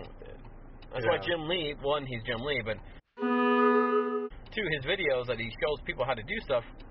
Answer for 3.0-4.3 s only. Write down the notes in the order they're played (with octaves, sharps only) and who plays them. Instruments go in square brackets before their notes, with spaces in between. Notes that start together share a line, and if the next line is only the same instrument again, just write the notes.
[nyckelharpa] B3 [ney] G#4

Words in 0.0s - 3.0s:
with it. That's why Jim Lee, one, he's Jim Lee, but